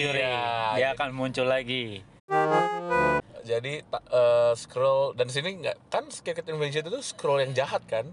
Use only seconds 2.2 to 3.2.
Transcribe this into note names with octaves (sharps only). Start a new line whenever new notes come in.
D#3 G4
F3 G#4
F3
D2 B4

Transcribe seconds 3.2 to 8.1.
Jadi eh, scroll dan sini nggak kan Secret Invasion itu scroll yang jahat kan?